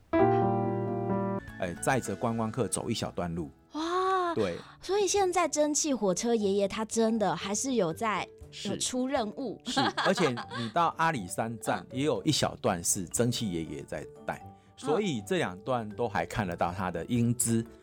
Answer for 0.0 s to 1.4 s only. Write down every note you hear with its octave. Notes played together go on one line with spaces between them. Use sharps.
E4
A#2 G4
G3
A#2
A#2
G3